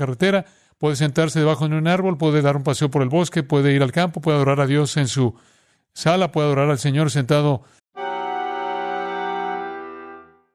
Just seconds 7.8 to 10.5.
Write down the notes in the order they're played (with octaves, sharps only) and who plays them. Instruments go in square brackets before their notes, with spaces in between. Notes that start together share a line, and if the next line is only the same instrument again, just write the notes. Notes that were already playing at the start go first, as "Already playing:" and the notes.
[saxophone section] E2 G4 [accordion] F#3 F#5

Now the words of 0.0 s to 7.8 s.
carretera, puede sentarse debajo de un árbol, puede dar un paseo por el bosque, puede ir al campo, puede adorar a Dios en su sala, puede adorar al Señor sentado